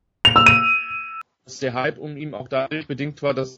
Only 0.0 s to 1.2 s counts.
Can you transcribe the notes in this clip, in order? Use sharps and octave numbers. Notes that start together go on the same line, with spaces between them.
F7
E6
D#7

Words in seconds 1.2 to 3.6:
dass der Hype um ihn auch dadurch bedingt war, dass